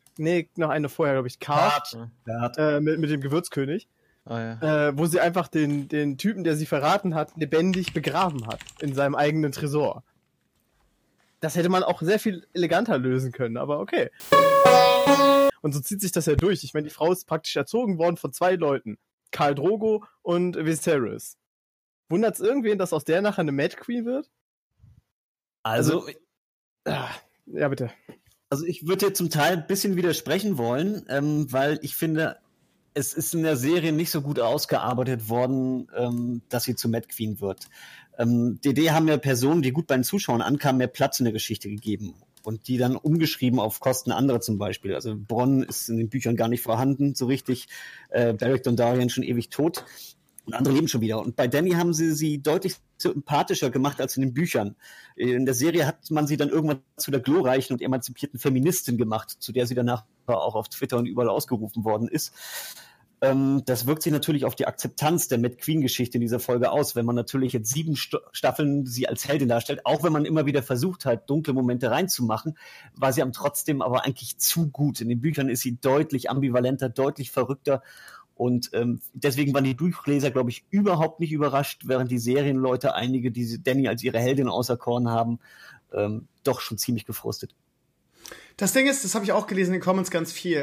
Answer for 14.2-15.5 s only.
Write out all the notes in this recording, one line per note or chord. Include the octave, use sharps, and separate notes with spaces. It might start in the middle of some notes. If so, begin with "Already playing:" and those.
C#5
B3
C#4